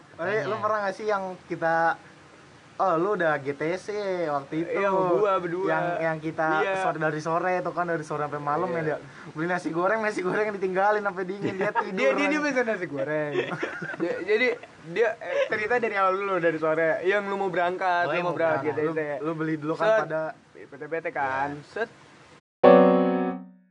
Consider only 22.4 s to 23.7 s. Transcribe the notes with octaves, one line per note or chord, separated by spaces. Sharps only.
F#3 B3 C4 C#5 D5 F#5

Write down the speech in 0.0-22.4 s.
lu Katanya. pernah gak sih yang kita Oh lu udah GTC waktu itu Iya, gua berdua. Yang yang kita Iya. sore dari sore itu kan dari sore sampai malam Iya. ya dia Beli nasi goreng, nasi goreng ditinggalin sampai dingin Dia tidur Dia dia dia pesan nasi goreng. Dia- Jadi dia eh, cerita dari awal dulu dari sore. Yang lu mau berangkat, Oh, lu yang mau berangkat berangkat. gitu. lu, lu beli dulu kan Set. pada PT-PT kan. Set.